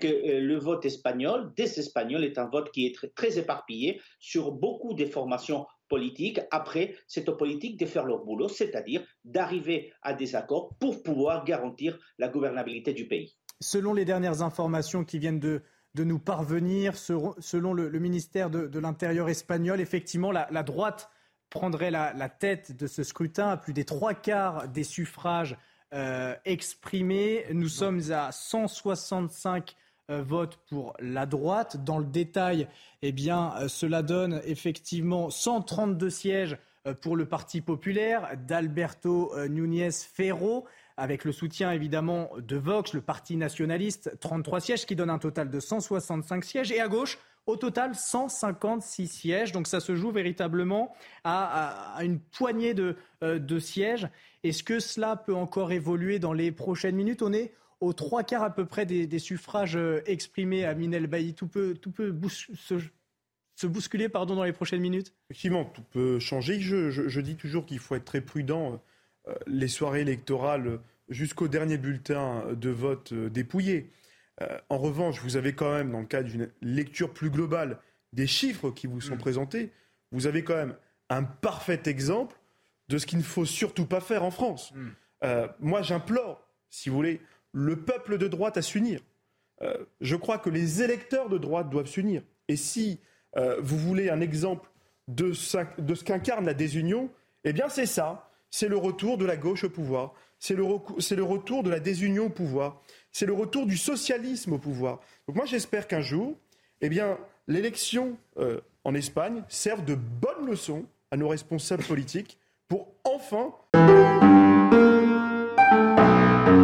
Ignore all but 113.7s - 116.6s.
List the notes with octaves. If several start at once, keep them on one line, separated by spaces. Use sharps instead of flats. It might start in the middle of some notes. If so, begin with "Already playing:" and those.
E3
G4
G2
A#3
G5
A3
B1
F#2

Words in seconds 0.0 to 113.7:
que euh, le vote espagnol, des Espagnols, est un vote qui est très, éparpillé sur beaucoup de formations politiques. Après, c'est aux politiques de faire leur boulot, c'est-à-dire d'arriver à des accords pour pouvoir garantir la gouvernabilité du pays. Selon les dernières informations qui viennent de, nous parvenir, selon le, ministère de, l'Intérieur espagnol, effectivement, la, droite prendrait la, la, tête de ce scrutin à plus des trois quarts des suffrages euh, exprimé. Nous sommes à 165 euh, votes pour la droite. Dans le détail, eh bien, euh, cela donne effectivement 132 sièges pour le Parti populaire d'Alberto Núñez Ferro, avec le soutien évidemment de Vox, le Parti nationaliste, 33 sièges, qui donne un total de 165 sièges. Et à gauche, au total, 156 sièges. Donc ça se joue véritablement à, une poignée de, de sièges. Est-ce que cela peut encore évoluer dans les prochaines minutes? On est aux trois quarts à peu près des, suffrages euh, exprimés à Minel Bailly. Tout peut, tout peut se, bousculer pardon, dans les prochaines minutes? Effectivement, tout peut changer. Je, dis toujours qu'il faut être très prudent. Euh, les soirées électorales jusqu'au dernier bulletin de vote euh, en revanche, vous avez quand même, dans le cadre d'une lecture plus globale des chiffres qui vous sont mm. présentés, vous avez quand même un parfait exemple de ce qu'il ne faut surtout pas faire en France. Hmm. Euh, moi, j'implore, si vous voulez, le peuple de droite à s'unir. Euh, je crois que les électeurs de droite doivent s'unir. Et si vous voulez un exemple de ce, de ce qu'incarne la désunion, eh bien c'est ça. C'est le retour de la gauche au pouvoir. C'est le, retour de la désunion au pouvoir. C'est le retour du socialisme au pouvoir. Donc moi j'espère qu'un jour, eh bien, l'élection euh, en Espagne serve de bonne leçon à nos responsables politiques pour enfin,